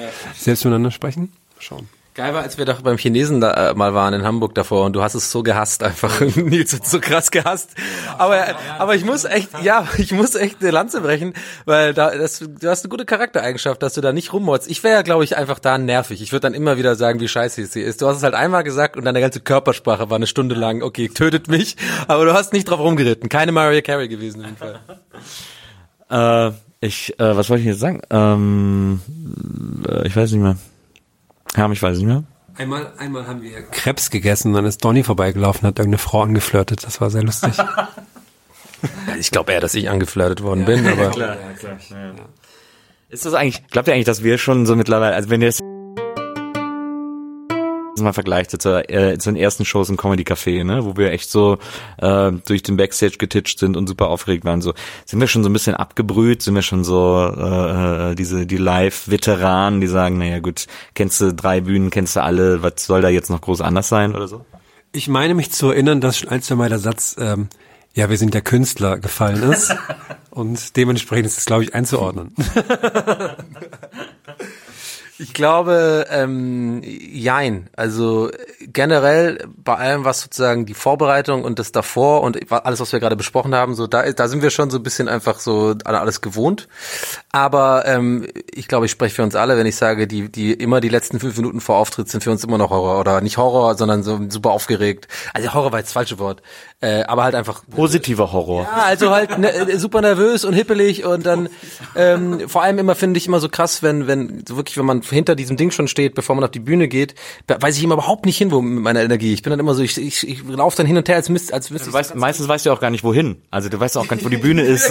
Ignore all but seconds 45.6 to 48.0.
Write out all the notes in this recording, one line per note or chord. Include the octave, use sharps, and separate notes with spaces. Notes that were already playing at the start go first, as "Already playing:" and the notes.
Already playing: G3
A#3
D4
D4
D4
E4